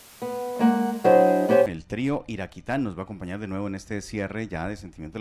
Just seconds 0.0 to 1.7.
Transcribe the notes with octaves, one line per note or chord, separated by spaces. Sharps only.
B3
G#3 A#3 F#5
F#3 D4 E4 G#4 C5 D#5
B3 G4 C5 C#5 G#5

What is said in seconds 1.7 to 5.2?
El trío Iraquitán nos va a acompañar de nuevo en este cierre ya de Sentimiento